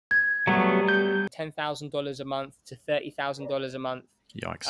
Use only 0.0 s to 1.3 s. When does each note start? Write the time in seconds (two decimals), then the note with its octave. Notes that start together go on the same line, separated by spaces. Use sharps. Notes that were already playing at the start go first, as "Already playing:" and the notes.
0.11 G#6
0.47 F#3 G3 A3 B3
0.88 G6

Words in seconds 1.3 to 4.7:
ten thousand dollars a month to thirty thousand dollars a month. Yikes!